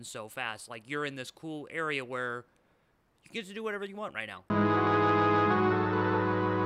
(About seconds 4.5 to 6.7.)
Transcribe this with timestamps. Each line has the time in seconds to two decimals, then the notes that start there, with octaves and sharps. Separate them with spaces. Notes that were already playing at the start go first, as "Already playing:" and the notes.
Already playing: G#2 E3 G#3
4.65 G#4
4.76 F#4
4.87 G#4
5.50 G#2 F#3 F#4
5.72 A4
5.93 B4
6.04 A4
6.14 B4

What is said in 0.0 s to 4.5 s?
so fast. Like you're in this cool area where you get to do whatever you want right now.